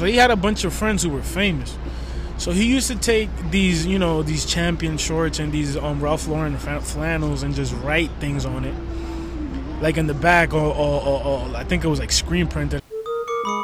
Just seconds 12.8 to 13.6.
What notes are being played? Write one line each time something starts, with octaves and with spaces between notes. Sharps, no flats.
A4
A#4 D#6
A#4 D6 C#7
G#3 B5 D#6 C#7